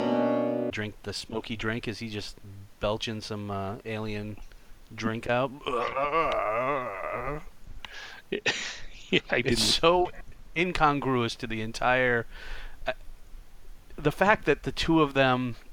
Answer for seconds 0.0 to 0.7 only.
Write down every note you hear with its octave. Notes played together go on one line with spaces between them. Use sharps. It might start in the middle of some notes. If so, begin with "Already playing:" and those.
Already playing: B2 A#3 C#4 D4 F#4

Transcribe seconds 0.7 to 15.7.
drink the smoky drink? Is he just belching some uh, alien drink out? yeah, I didn't. It's so incongruous to the entire. Uh, the fact that the two of them,